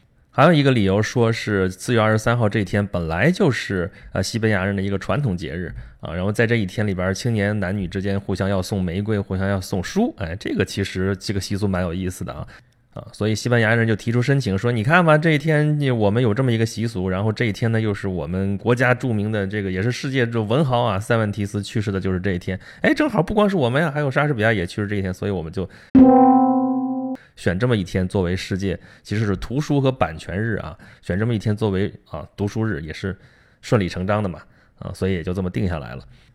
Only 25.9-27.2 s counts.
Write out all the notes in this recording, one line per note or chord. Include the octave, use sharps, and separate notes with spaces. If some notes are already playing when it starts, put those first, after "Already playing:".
B3 C4